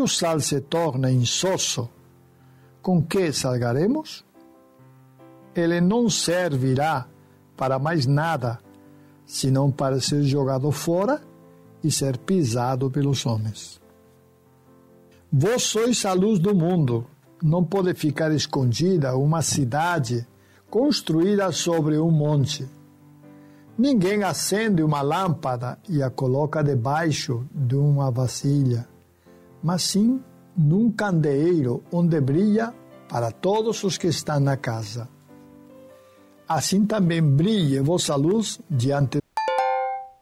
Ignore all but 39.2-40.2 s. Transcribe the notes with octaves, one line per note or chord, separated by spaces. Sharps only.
A5
C5
G5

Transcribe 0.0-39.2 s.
o sal se torna insosso, com que salgaremos? Ele não servirá para mais nada, senão para ser jogado fora e ser pisado pelos homens. Vós sois a luz do mundo. Não pode ficar escondida uma cidade construída sobre um monte. Ninguém acende uma lâmpada e a coloca debaixo de uma vasilha, mas sim num candeeiro onde brilha para todos os que estão na casa. Assim também brilhe vossa luz diante